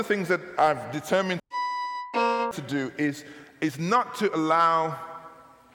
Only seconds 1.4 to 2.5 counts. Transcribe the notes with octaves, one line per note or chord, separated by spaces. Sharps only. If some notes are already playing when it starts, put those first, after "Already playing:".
B5
A#3 C5